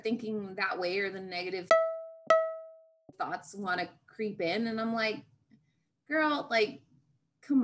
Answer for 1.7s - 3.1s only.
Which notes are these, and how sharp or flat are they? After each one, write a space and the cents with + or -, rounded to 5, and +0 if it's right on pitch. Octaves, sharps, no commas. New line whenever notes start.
E5 -20
E5 -35